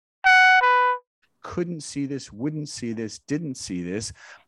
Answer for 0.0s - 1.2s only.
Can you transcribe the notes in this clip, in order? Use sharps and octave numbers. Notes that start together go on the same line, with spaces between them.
F#5
B4